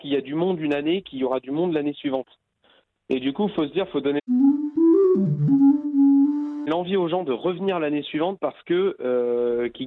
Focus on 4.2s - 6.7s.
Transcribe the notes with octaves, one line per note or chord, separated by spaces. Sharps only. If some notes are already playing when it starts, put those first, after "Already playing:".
B3
C#4
D4
D4
E4
G4
F#4
G3
D3
D3
C#4
C#4
D4
C#4
D4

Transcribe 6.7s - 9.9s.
l'envie aux gens de revenir l'année suivante parce que euh, qu'ils